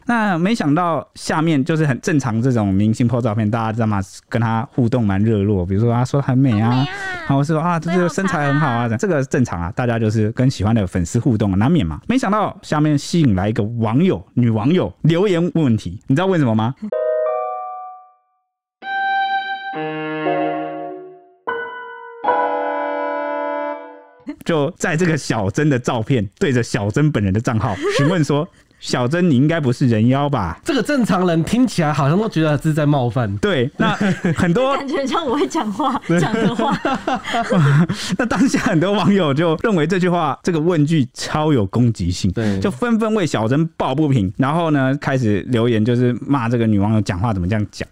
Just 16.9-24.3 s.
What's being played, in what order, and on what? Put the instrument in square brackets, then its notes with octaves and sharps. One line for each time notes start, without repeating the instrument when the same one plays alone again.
[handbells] B4 C5 D#5
F#5 D6
[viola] G5
D#3
[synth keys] F#4 C#5 F5
[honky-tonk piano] A#4 B5 F#6
[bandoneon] D4 E4 [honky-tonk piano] B4 F5 G#5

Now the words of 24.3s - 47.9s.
就在这个小珍的照片对着小珍本人的账号询问说。小珍，你应该不是人妖吧？这个正常人听起来好像都觉得是在冒犯。对，那很多 感觉像我会讲话 讲的话。那当下很多网友就认为这句话这个问句超有攻击性，对，就纷纷为小珍抱不平，然后呢开始留言，就是骂这个女网友讲话怎么这样讲。